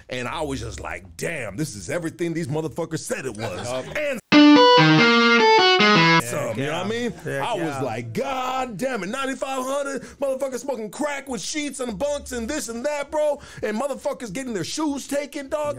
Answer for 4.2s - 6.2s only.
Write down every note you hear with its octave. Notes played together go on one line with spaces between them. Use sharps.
D4
B4
D#3
A#3
A4
F#4
G#3
E3